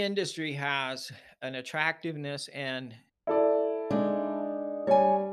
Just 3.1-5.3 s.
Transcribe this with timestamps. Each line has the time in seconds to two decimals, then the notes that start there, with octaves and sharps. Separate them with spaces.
3.27 E4 A4 D5
3.90 G#3 D4 D#4
4.87 G3 C#5 G#5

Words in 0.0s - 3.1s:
industry has an attractiveness and